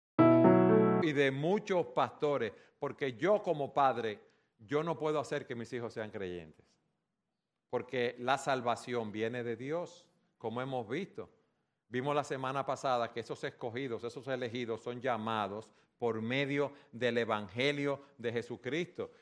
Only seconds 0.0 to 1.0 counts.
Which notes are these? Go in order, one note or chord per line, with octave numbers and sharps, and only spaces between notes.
B2 E4
F#3
A3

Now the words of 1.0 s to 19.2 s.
y de muchos pastores, porque yo como padre, yo no puedo hacer que mis hijos sean creyentes, porque la salvación viene de Dios, como hemos visto. Vimos la semana pasada que esos escogidos, esos elegidos son llamados por medio del Evangelio de Jesucristo.